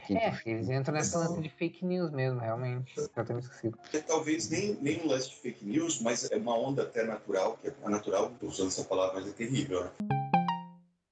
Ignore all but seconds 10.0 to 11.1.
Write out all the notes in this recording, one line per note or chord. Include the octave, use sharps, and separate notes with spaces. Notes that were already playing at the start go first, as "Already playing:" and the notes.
Already playing: G#3
C#3 G5
F3 G5
A#5